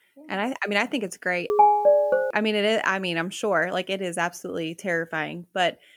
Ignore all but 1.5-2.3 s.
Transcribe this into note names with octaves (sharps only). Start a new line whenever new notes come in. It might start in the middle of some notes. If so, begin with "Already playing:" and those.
Already playing: G#4
G#5
D5
C5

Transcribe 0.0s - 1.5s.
And I, I mean, I think it's great.